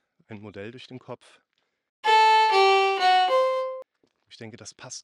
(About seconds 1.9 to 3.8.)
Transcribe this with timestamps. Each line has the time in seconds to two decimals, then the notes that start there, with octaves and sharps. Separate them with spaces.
2.05 A4
2.51 G4
2.99 F#4
3.30 C5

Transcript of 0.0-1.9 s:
ein Modell durch den Kopf.